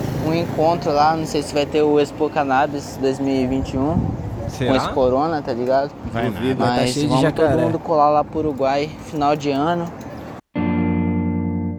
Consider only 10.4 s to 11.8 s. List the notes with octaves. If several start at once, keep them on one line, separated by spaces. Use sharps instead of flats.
F#2 F3 A#3 D4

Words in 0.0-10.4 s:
um encontro lá, não sei se vai ter o Expo Cannabis 2021 com Será? esse corona, tá ligado? Vai. Vai tá Mas cheio de vamos todo mundo colar lá pro Uruguai, final de ano.